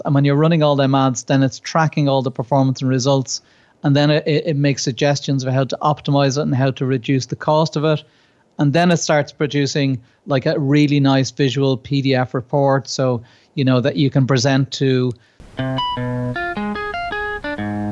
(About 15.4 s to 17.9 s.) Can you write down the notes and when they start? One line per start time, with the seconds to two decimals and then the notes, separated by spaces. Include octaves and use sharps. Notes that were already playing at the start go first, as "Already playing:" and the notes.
15.59 C3
15.78 B5
15.97 B2
16.36 F4
16.57 G#3
16.75 G#4
16.94 F5
17.12 G#4
17.44 D4
17.58 G#2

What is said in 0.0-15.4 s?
And when you're running all them ads, then it's tracking all the performance and results. And then it, it makes suggestions of how to optimize it and how to reduce the cost of it. And then it starts producing like a really nice visual PDF report. So, you know, that you can present to